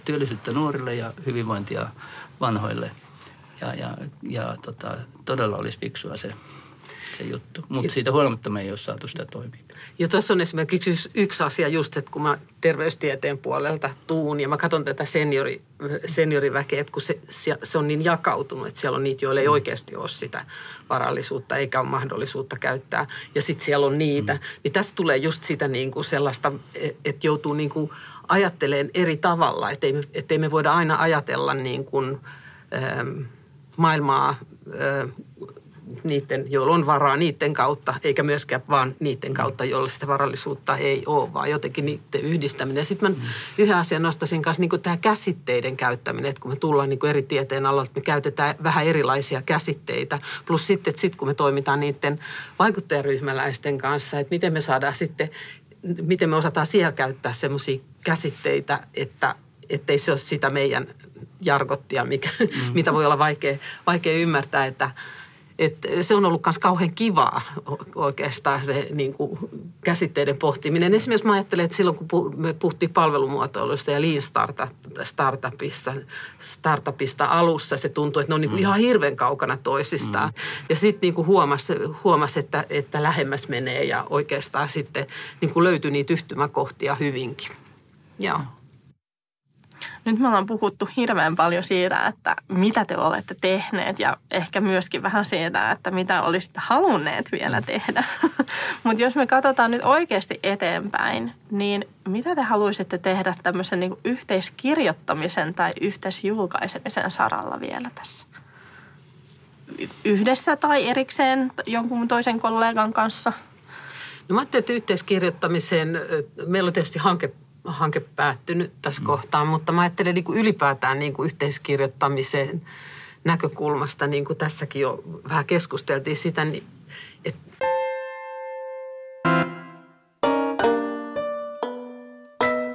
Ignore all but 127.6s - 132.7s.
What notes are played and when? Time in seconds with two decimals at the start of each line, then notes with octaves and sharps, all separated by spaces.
127.61 C5 A5
129.25 E3 C4 F4
130.23 C#4 D#4 A#4 D5
130.59 G3 A#3 D4 F#6
131.16 D5
131.63 B3
132.41 B3 D#5 E6 B6